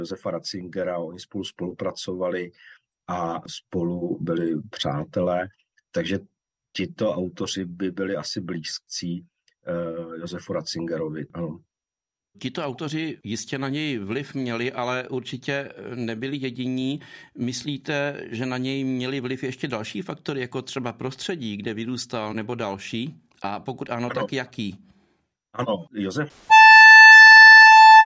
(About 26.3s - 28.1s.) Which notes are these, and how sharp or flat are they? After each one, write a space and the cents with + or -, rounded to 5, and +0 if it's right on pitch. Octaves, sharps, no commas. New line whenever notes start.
A5 +0